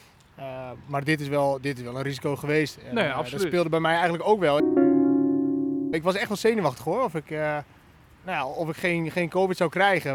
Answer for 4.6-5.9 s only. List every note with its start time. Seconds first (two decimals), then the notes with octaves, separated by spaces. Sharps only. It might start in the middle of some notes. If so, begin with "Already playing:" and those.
Already playing: C#4 D#4 F4 F#4
4.77 C#4 F4